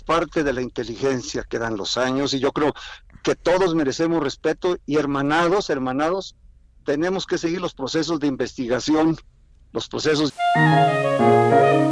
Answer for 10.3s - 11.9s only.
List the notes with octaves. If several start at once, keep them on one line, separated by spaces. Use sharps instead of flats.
F5
D#3 A#5
G#5
C#3 F5
D#5
C#5
A#2 G#4
C#3 A#4
D#5
D#4